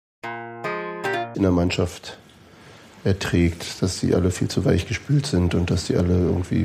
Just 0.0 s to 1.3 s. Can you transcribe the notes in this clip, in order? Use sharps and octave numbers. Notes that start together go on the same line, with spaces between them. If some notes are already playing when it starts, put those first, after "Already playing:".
A#2
F3 G#3
A#2 G4
F4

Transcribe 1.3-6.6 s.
in der Mannschaft erträgt, dass sie alle viel zu weich gespült sind und dass die alle irgendwie